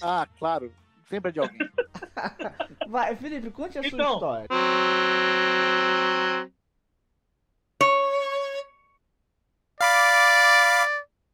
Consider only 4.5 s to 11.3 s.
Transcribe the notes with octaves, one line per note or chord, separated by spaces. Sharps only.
F#3 C4
C#5
D5 F5 B5 D6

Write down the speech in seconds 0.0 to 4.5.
Ah, claro, sempre é de alguém. Vai, Felipe, conte a sua Então, história.